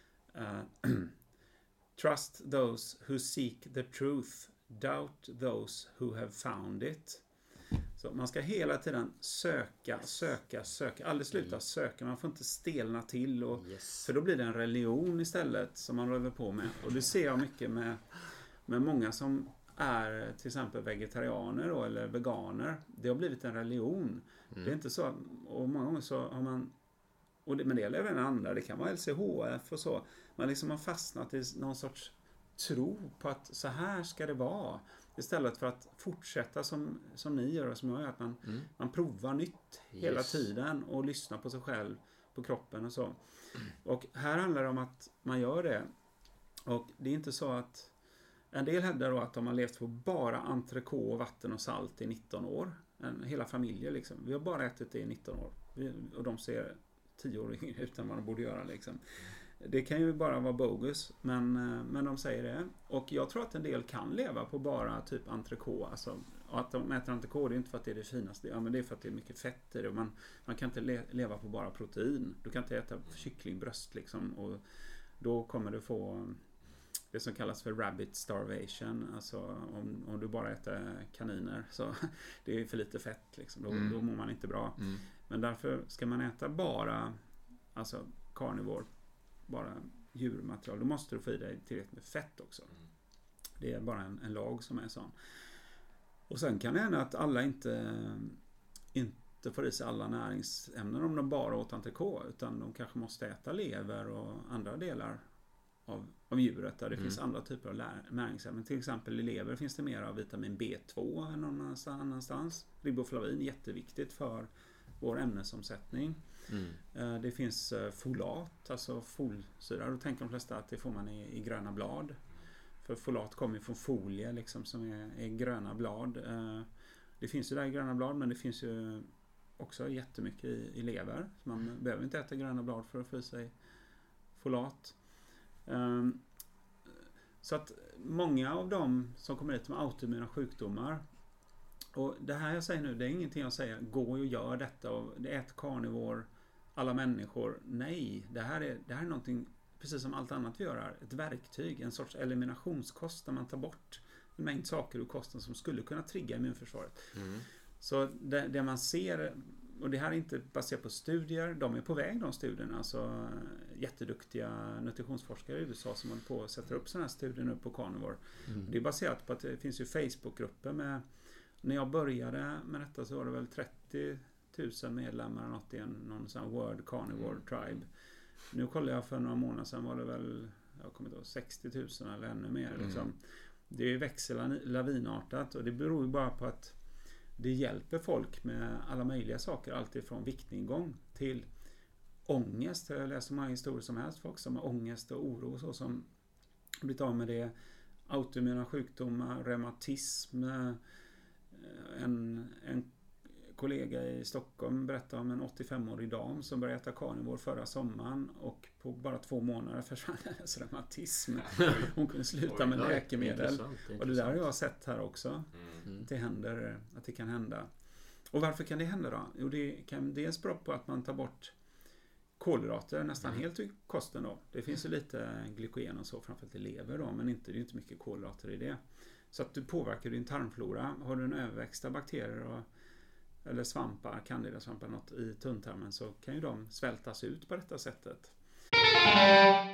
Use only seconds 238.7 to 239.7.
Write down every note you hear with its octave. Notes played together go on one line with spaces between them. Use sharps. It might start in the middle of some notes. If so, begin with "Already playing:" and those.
A#4
A4
F4
G#3
G3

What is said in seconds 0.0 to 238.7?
eh, Trust those who seek the truth, doubt those who have found it. Så man ska hela tiden söka, söka, söka. Aldrig sluta söka. Man får inte stelna till. Och, Yes. För då blir det en religion istället som man röver på med. Och det ser jag mycket med, med många som är till exempel vegetarianer då, eller veganer. Det har blivit en religion. Det är inte så, och många gånger så har man och det, men det gäller även andra, det kan vara LCHF och så. Man liksom har fastnat i någon sorts tro på att så här ska det vara. Istället för att fortsätta som, som ni gör och som jag gör, att man, man provar nytt hela Yes. tiden och lyssnar på sig själv, på kroppen och så. Och här handlar det om att man gör det. Och det är inte så att en del hävdar då att de har levt på bara entrecote, vatten och salt i 19 år. En, hela familjer liksom. Vi har bara ätit det i 19 år. Vi, och de ser 10 år yngre ut än vad de borde göra liksom. Det kan ju bara vara bogus, men, eh, men de säger det. Och jag tror att en del kan leva på bara typ entrecote. Alltså, och att de äter entrecote det är inte för att det är det finaste, ja, men det är för att det är mycket fett i det. Man, man kan inte le, leva på bara protein. Du kan inte äta kycklingbröst liksom. Och då kommer du få det som kallas för rabbit starvation. Alltså om, om du bara äter kaniner så det är för lite fett liksom. Då, Mm. då mår man inte bra. Mm. Men därför ska man äta bara alltså carnivore, bara djurmaterial. Då måste du få i dig tillräckligt med fett också. Det är bara en, en lag som är sån. Och sen kan det hända att alla inte, inte får i sig alla näringsämnen om de bara åt entrecote. Utan de kanske måste äta lever och andra delar av, av djuret där det Mm. finns andra typer av näringsämnen. Till exempel i lever finns det mer av vitamin B2 än någon annanstans. Riboflavin, jätteviktigt för vår ämnesomsättning. Mm. Eh, Det finns eh, folat, alltså folsyra. Då tänker de flesta att det får man i, i gröna blad. För folat kommer ju från folie liksom som är, är gröna blad. Eh, Det finns ju där i gröna blad men det finns ju också jättemycket i, i lever. Så man behöver inte äta gröna blad för att få i sig folat. Ehm, Så att många av dem som kommer hit med autoimmuna sjukdomar och det här jag säger nu, det är ingenting jag säger, gå och gör detta och ät carnivore, alla människor. Nej, det här är, det här är någonting, precis som allt annat vi gör här, ett verktyg, en sorts eliminationskost där man tar bort en mängd saker ur kosten som skulle kunna trigga immunförsvaret. Så det, det man ser, och det här är inte baserat på studier, de är på väg de studierna. Alltså jätteduktiga nutritionsforskare i USA som håller på att sätta upp sådana här studier nu på carnivore. Det är baserat på att det finns ju Facebookgrupper med när jag började med detta så var det väl 30 000 medlemmar eller något i en, någon sån här World Carnivore Tribe. Nu kollade jag för några månader sedan var det väl, jag kommer inte ihåg, 60 000 eller ännu mer. Liksom. Det växer la- lavinartat och det beror ju bara på att det hjälper folk med alla möjliga saker. Alltifrån viktnedgång till ångest. Jag läser många historier som helst. Folk som har ångest och oro och så som blivit av med det. Autoimmuna sjukdomar, reumatism. Eh, en, en kollega i Stockholm berättade om en 85-årig dam som började äta carnivore förra sommaren och på bara två månader försvann hennes reumatism. Hon kunde sluta med läkemedel. intressant, Och det där har jag sett här också. Mm. Att det händer, att det kan hända. Och varför kan det hända då? Jo, det kan dels bero på att man tar bort kolhydrater nästan helt ur kosten då. Det finns ju lite glykogen och så framförallt i lever då men inte, det är inte mycket kolhydrater i det. Så att du påverkar din tarmflora. Har du en överväxt av bakterier och, eller svampar, candidasvampar något i tunntarmen så kan ju de svältas ut på detta sättet.